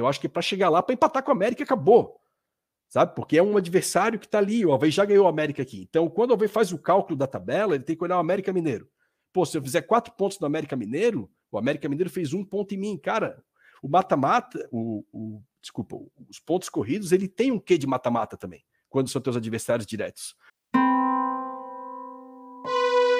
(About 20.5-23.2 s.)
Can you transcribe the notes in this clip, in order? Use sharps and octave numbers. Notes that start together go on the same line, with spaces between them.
C4 B4
B4 C6